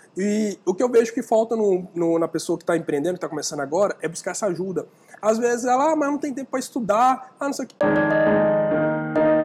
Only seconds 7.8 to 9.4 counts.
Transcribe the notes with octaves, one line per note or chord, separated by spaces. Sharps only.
F2 D#3 G#3 D#4 D5
D5
D#5
F2 D#3 G#3 D#4
D#3 A#3 D#4
D#3 A#3 D#4 D#5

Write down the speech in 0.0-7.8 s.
E o que eu vejo que falta no, no, na pessoa que está empreendendo, que está começando agora, é buscar essa ajuda. Às vezes ela, ah, mas não tem tempo para estudar, ah, não sei o que.